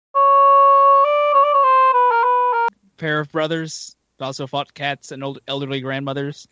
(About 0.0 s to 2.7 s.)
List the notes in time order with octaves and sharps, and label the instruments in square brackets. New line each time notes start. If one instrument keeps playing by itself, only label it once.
[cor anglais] C#5
D5
C#5
D5
C#5
C5
B4
A#4
B4
A#4